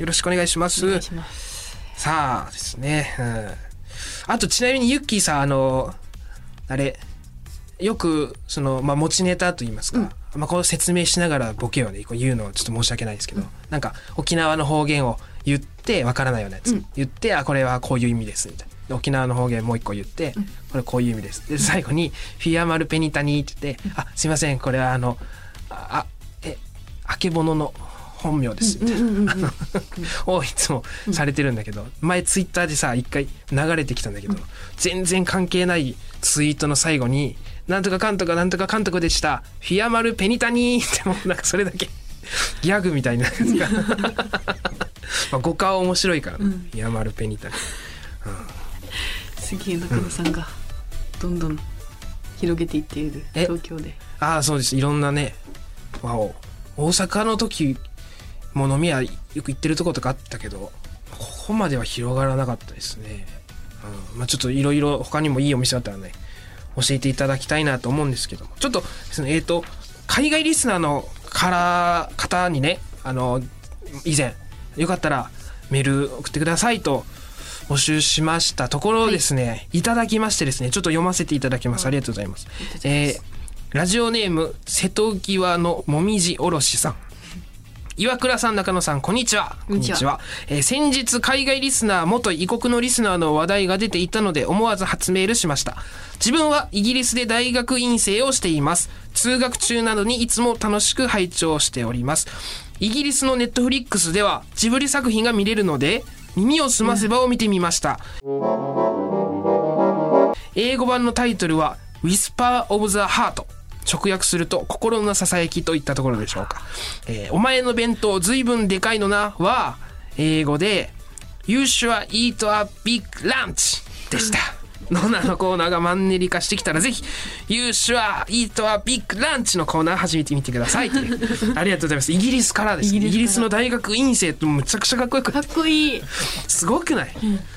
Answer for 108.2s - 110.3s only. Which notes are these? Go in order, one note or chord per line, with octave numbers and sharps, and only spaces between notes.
C#3
F#3 A3 C4 E4
C#3
F#3 A3 C4 E4
G2
E3 G3 A#3
G2
E3 G3 A#3
D#3
G3 A#3 C#4 E4
D#3
G3 A#3 C#4 E4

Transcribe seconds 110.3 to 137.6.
英語版のタイトルは Whisper of the Heart 直訳すると心のささやきといったところでしょうか、えーお前の弁当ずいぶんでかいのなは英語で You sure eat a big lunch でした。のなのコーナーがマンネリ化してきたらぜひ You sure eat a big lunch のコーナー始めてみてください。という。ありがとうございます。イギリスからですね。イイギリスから。ギリスの大学院生ってむちゃくちゃかっこよくかっこいい。すごくない、